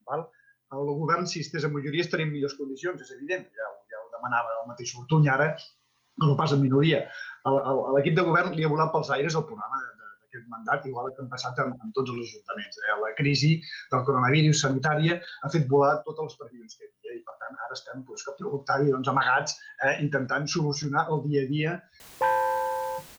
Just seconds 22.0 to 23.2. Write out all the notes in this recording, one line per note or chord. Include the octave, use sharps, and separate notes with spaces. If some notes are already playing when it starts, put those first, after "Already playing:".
C5 A5 B5 G6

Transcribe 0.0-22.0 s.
Val? El govern, si estés en majoria, estaria en millors condicions, és evident. Ja, ja ho demanava el mateix Fortuny ara, no pas en minoria. L'equip de govern li ha volat pels aires el programa d'aquest mandat, igual que han passat amb, amb tots els ajuntaments. Eh? La crisi del coronavirus sanitària ha fet volar totes les previsions que hi havia i, per tant, ara estem, doncs, diu Octavi, doncs, amagats, eh? intentant solucionar el dia a dia